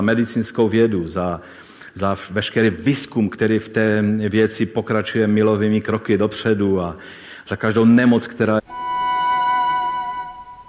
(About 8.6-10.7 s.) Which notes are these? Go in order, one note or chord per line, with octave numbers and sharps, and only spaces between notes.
F#5 B5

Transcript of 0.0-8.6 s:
medicínskou vědu, za, za veškerý výzkum, který v té věci pokračuje milovými kroky dopředu a za každou nemoc, která